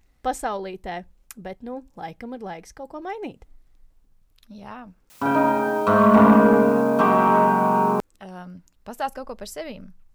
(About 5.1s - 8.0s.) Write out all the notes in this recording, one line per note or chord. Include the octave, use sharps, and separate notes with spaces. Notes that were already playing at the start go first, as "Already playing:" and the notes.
C#3 G5
D#4
G#2 A3
C#3 G#3 A#3
F#3 G#3 G4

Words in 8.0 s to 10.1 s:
um, pastāst kaut ko par sevi.